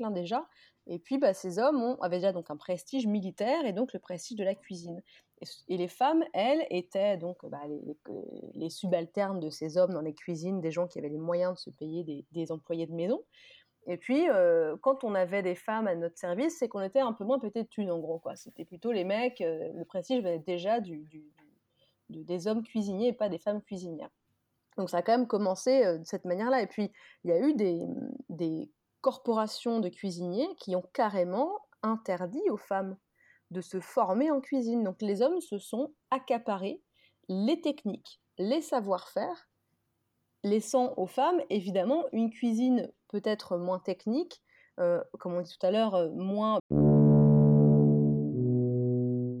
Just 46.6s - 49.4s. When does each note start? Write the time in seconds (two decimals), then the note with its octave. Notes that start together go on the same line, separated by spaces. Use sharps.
46.72 D2
48.33 B2